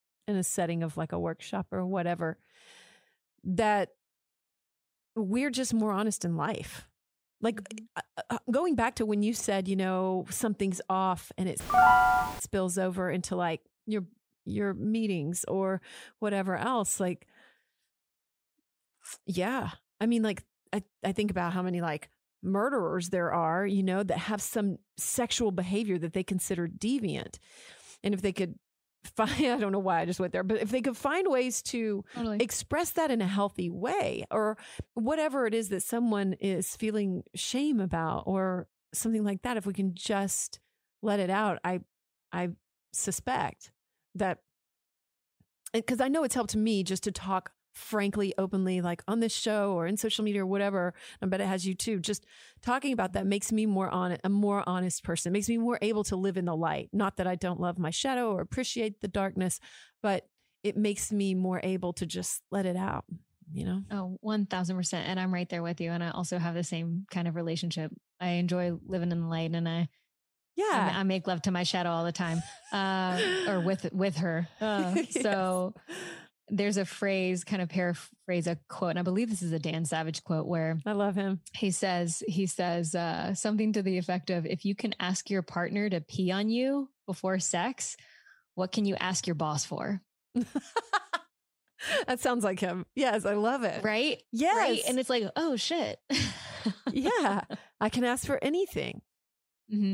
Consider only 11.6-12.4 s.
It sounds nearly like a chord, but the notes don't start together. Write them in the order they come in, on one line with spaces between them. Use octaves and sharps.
D6 F#5 F6 A5 B5